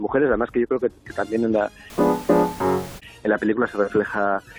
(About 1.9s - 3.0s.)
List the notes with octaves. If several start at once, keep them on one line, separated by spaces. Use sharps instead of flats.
F3 G#3 B3 D4
F3 G#3 B3 D4
F#2 C#3 F#3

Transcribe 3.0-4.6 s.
en la película se refleja